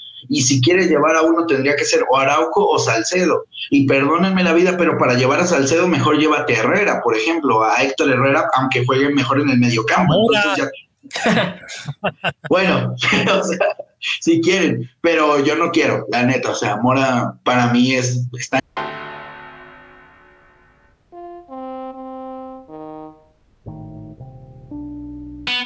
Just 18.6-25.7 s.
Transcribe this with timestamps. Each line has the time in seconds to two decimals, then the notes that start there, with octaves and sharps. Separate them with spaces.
18.77 G#1 D2 A3 G4 C6
21.12 F4
21.49 C4
21.94 C4
22.69 D#3
23.66 G#1 A2 D#3
24.18 D#1 C3
24.71 B1 D4
25.48 B3